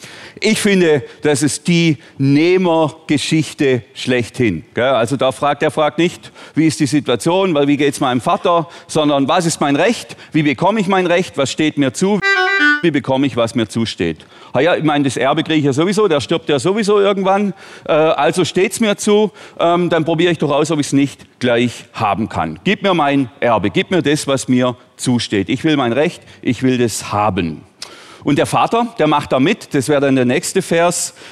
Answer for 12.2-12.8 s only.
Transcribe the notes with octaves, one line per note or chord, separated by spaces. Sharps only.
G4
F#4
G4
D4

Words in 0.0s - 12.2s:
Ich finde, das ist die Nehmergeschichte schlechthin. Also da fragt er fragt nicht, wie ist die Situation, weil wie geht es meinem Vater, sondern was ist mein Recht, wie bekomme ich mein Recht, was steht mir zu,